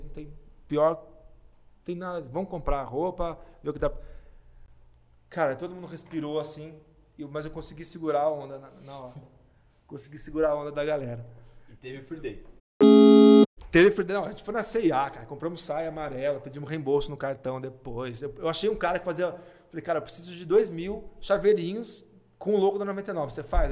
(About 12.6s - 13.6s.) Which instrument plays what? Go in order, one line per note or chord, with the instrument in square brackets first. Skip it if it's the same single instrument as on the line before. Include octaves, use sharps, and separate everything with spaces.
[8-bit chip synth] A3 C#4 G#4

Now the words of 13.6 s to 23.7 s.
Teve free day. Não, a gente foi na CIA, cara. Compramos saia amarela, pedimos reembolso no cartão depois. Eu, eu achei um cara que fazia. Falei, cara, eu preciso de dois mil chaveirinhos com o logo da 99. Você faz?